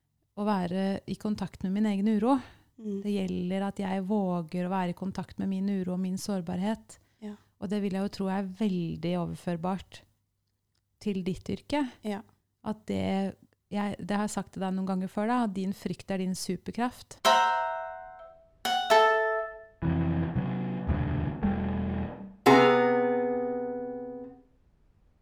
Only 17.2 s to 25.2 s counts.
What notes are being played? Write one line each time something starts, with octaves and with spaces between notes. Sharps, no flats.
C5 E5 F#5 A#5
F#5
A4 E5
F2 C3 E3
C3 F#3
E1 D2 G2 C3
E1 G3 A3
C3 B3 G#4 A#5